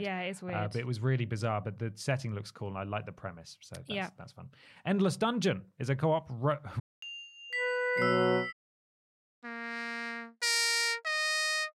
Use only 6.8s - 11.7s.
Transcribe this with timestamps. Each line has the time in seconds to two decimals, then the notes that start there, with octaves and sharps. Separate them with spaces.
7.02 F7
7.53 B4 B6
7.97 B2 F#3 E6 C7
9.45 A#3
10.43 A#4
11.05 D#5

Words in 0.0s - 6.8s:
Yeah, it's weird. Uh, but it was really bizarre. But the setting looks cool, and I like the premise, so that's, Yeah. that's fun. Endless Dungeon is a co-op ro-